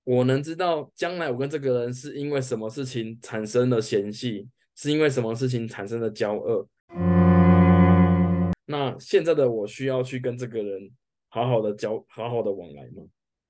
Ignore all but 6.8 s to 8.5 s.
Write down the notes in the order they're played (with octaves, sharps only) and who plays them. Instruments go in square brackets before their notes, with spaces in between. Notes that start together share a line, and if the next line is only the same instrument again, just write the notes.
[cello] F#2 F3